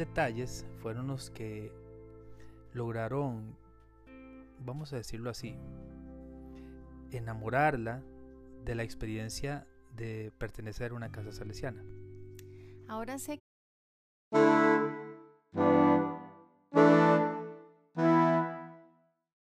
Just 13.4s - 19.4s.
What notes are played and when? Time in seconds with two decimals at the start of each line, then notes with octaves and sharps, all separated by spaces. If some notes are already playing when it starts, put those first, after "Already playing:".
14.33 D3 A3 E4
15.54 G2 E3 B3 D4
16.74 E3 A3 D4
17.95 E3 B3 E4